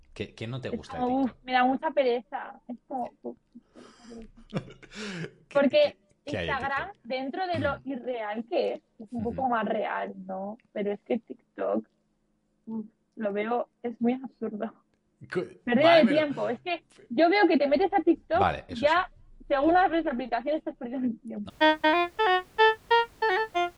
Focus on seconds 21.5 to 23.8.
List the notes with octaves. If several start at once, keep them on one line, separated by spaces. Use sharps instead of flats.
D#4
D#4
F4
A4
F#4
A4
A#4
A4
F#4
A4
F4